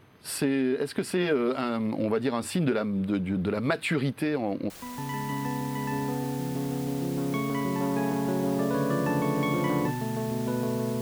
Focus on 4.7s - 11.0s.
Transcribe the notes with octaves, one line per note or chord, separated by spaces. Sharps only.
B3 B5
C#3 A5
B5
G#3 A5
C#3 B5
B3 A5
C#3
G#3 B5
C#3 A5
B3
C#3
F3
C#3
B3
C#3
F3
C#3
A3 C#6
C#3
B5
F#3
C#3 A5
A3 G#5
C#3
F#3
C#3
A3 D5
B4
D3 C#5
F3 D5
D3 A5
A3 C#6
D3 C#6
F3
B5
D3
B2 A5
A3
A3
B2
B2 B4
A3
A3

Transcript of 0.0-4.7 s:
est-ce que c'est, euh, on va dire, un signe de la, de, la maturité, on,